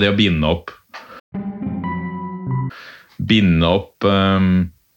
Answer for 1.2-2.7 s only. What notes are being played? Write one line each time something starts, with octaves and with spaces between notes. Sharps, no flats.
G3 G#3
F2 C4
F3 F#3 B5
C3 B5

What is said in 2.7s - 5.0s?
Binde opp um,